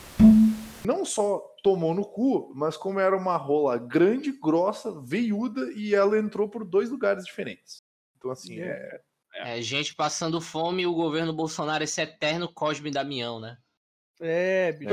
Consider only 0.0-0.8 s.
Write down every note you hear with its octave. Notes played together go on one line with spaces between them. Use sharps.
A3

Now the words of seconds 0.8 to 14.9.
não só tomou no cu, mas como era uma rola grande, grossa, veiuda, e ela entrou por dois lugares diferentes. Então, assim, é. é... é gente passando fome e o governo Bolsonaro, esse eterno Cosme Damião, né? É, bicho.